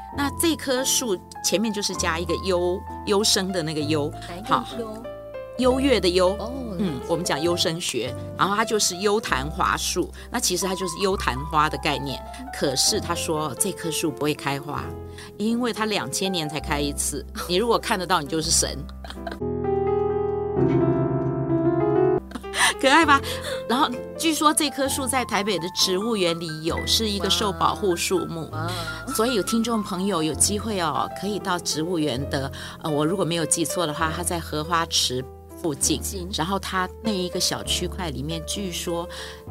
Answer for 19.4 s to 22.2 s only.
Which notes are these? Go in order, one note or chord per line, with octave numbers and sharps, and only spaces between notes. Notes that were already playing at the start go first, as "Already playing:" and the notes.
Already playing: E2 B2 G#4
G4
G#4
G4
C#2 C3 E3 F#4
F4
E4
F4
E4
E4
F4
G#4
F#4